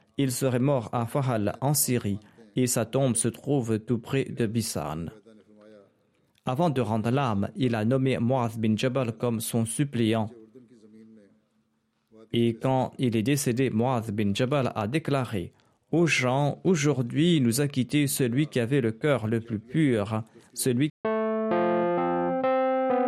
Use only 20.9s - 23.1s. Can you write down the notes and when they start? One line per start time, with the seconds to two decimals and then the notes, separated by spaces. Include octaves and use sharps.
21.05 A3
21.51 F3
21.98 C4
22.44 C4
22.90 B3